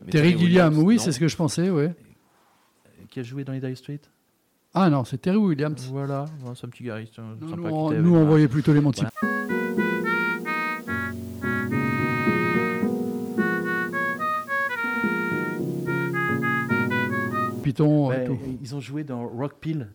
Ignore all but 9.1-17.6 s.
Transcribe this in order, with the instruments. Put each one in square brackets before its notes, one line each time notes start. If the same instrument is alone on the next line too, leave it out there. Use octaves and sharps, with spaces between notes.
[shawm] D#5
[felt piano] G#3 B3 [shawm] C#5
[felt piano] F#3 A#3 [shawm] B4
[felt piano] F3 G#3 [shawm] B4
[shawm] A#4
D#4
[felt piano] F#2 A#2 [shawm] C#4
[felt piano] G#2 B2 [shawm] C#4
[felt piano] A#2 C#3 [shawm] D#4
[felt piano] B2 D#3
F3 G#3
F#3 A#3
G#3 B3
[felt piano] F3 G#3 [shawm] F#4
[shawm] F#4
C#5
D#5
C#5
B4
A#4
[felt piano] B3
A#3
F3 G#3
D#3 F#3
C#3 F3
[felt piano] C#3 F3 [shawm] A#4
[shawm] G#4
[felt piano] A#2 C#3
[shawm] G#4
[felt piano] G#2 B2 [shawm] A#4
[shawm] B4
C#5
D#5